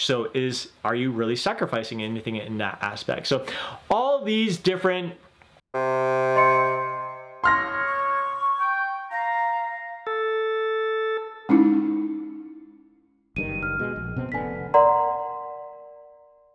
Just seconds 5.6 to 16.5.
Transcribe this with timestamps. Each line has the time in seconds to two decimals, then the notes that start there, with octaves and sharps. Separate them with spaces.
5.74 C3
6.36 D#5 C6 C#7
7.44 B2 C#5 C6 F6 A#6
7.87 C#6
8.60 G5
9.11 F5 A#5
10.07 A4
11.49 G#3 C#4 D#4 E4
13.36 F#1 G2 D#3 D#7
13.63 F6
13.79 B2 G#3
13.96 A#1
14.16 B2 B3 C4
14.32 F1 D3 B3 G#5 B6
14.74 A#4 D5 F#5 A#5 C6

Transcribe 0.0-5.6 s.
So is are you really sacrificing anything in that aspect? So all these different